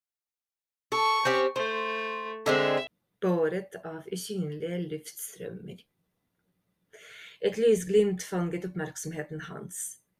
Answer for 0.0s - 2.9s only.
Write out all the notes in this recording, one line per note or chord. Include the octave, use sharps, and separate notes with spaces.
A4 C#6
C4 C#4 G4
A3 C5
D3 G#3 C4 E5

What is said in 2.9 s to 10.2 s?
båret av usynlige luftstrømmer. Et lysglimt fanget oppmerksomheten hans.